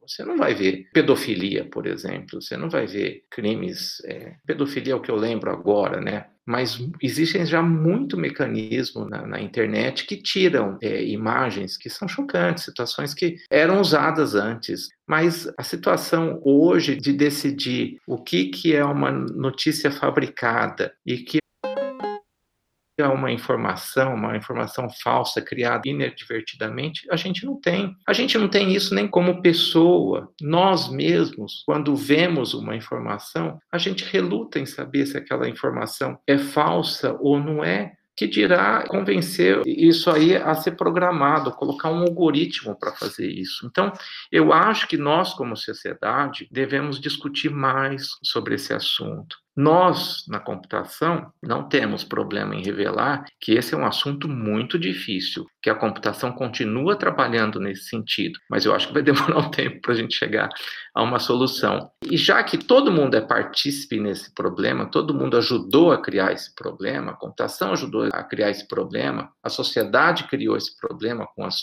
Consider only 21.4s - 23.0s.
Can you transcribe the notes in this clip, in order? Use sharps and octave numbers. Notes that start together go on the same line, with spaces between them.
G#3 C5
C4 C#5
G#3 G#4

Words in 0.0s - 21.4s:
você não vai ver pedofilia, por exemplo, você não vai ver crimes. É, pedofilia é o que eu lembro agora, né? Mas existem já muito mecanismo na, na internet que tiram é, imagens que são chocantes, situações que eram usadas antes. Mas a situação hoje de decidir o que, que é uma notícia fabricada e que